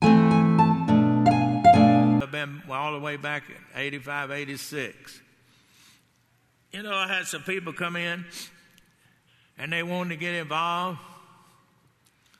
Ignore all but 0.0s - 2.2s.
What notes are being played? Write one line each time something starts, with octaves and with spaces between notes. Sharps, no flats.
E3 A3 C4 G#5
G#5
A5
B2 A3 D4
F5
G#5
F5
B2 A3 D4 G#5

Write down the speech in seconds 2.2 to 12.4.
have been all the way back in 85, 86. You know, I had some people come in and they wanted to get involved.